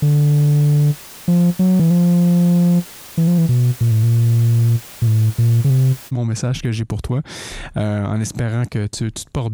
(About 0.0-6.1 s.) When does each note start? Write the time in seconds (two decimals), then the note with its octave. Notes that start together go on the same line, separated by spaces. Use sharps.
0.02 D3
1.28 F3
1.59 F#3
1.79 E3
1.90 F3
3.17 E3
3.27 F3
3.38 E3
3.49 B2
3.81 A#2
3.91 A2
4.03 A#2
5.02 A#2
5.07 A2
5.38 A#2
5.64 C#3
5.70 C3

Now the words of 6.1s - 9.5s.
mon message que j'ai pour toi, euh, en espérant que tu, tu te portes